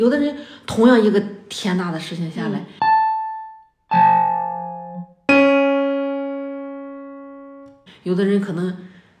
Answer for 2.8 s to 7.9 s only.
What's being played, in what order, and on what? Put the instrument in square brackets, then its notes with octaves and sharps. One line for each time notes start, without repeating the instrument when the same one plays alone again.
[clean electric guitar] A5
F3 G#5 A5
[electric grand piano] C#4 D#7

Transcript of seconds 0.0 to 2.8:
有的人同样一个天大的事情下来，